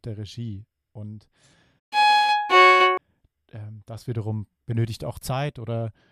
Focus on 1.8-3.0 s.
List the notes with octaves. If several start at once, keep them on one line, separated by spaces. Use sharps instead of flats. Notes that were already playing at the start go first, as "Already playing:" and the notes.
G#5
F#4 C#5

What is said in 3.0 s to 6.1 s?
ähm, das wiederum benötigt auch Zeit oder,